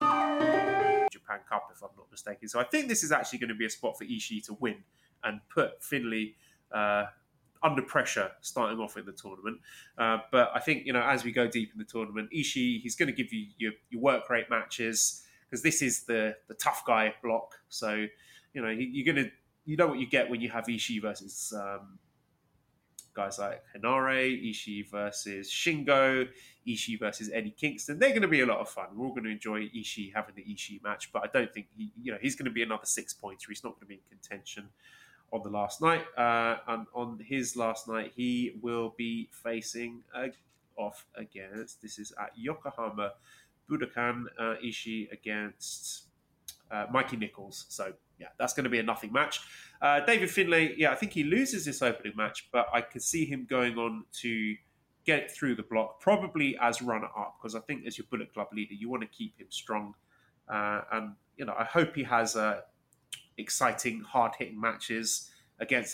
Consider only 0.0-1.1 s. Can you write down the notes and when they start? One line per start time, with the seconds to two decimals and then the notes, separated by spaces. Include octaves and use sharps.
0.01 D4 D#6
0.11 G5
0.21 D#5
0.31 D5
0.40 D#4 D#5
0.53 G4 G5
0.66 G4 G5
0.79 G#4 G5